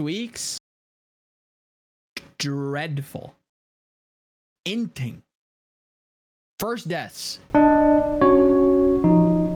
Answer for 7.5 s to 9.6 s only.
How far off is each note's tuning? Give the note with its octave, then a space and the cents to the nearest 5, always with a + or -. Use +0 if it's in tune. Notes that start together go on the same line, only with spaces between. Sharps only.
D4 +10 D#5 +0
C#4 +0 F#4 +0 C#5 +0
F3 -20 D#4 +0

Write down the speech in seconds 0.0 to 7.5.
weeks, dreadful. Inting. First deaths